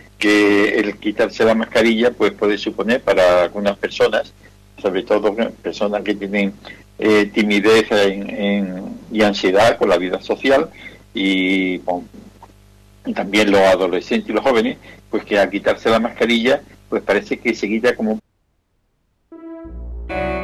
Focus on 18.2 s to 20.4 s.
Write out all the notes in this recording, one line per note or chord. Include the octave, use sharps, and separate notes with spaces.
E4
A#1
C2 F#3 E4 D5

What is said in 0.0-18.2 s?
que el quitarse la mascarilla pues puede suponer para algunas personas, sobre todo personas que tienen eh, timidez y ansiedad con la vida social y, también los adolescentes y los jóvenes, pues que al quitarse la mascarilla pues parece que se quita como un